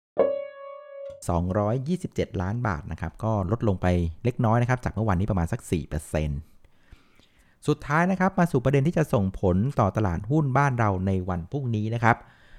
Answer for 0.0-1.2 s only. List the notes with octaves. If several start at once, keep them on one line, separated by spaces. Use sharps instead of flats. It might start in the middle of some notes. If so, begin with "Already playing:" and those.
C#5 D5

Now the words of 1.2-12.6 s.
92,227 ล้านบาทนะครับก็ลดลงไป เล็กน้อยนะครับจากเมื่อวานนี้ประมาณสัก 4%สุดท้ายนะครับมาสู่ประเด็นที่จะส่งผลต่อตลาดหุ้นบ้านเราในวันพรุ่งนี้นะครับ